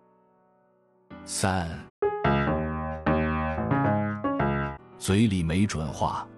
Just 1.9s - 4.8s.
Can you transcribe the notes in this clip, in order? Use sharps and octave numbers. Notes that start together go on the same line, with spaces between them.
G#4
C#2
D#2
D#2
A1
C#3
G#2
C#4
C#2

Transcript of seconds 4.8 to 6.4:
嘴里没准话。